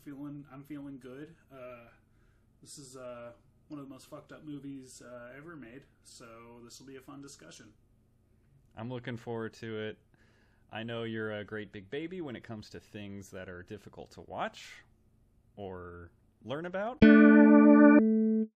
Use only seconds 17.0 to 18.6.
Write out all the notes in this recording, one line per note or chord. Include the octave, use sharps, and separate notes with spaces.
A3 D4